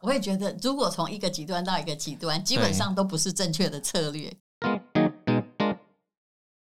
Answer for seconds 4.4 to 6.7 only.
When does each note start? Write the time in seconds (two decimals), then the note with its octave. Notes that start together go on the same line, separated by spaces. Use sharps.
4.62 G#3 B3 F4 A#4
4.95 D#3 F#3 A#3 D#4 G#4
5.27 B2 G#3 D#4
5.60 G#3 D4 F4 A#4